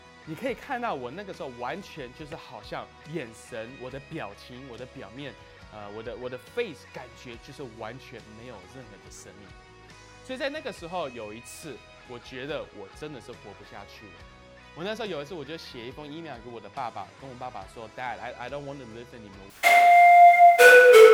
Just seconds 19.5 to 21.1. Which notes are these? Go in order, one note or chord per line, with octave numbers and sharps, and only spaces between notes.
F5
B4
A4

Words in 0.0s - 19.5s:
你可以看到我那个时候完全就是好像眼神、我的表情、我的表面，呃，我的我的 face 感觉就是完全没有任何的生命。所以在那个时候有一次，我觉得我真的是活不下去了。我那时候有一次，我就写一封 email 给我的爸爸，跟我爸爸说：“Dad，I I don't want to live anymore。